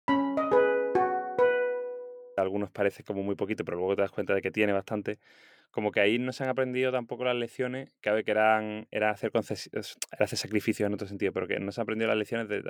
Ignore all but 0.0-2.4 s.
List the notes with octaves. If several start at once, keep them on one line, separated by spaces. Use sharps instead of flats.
C#4 B5
D#5
G#4 B4
F#4
B4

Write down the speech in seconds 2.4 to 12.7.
algunos parece como muy poquito, pero luego te das cuenta de que tiene bastante como que ahí no se han aprendido tampoco las lecciones, que, que eran, era hacer, era hacer sacrificios en otro sentido, pero que no se han aprendido las lecciones, de, ¿te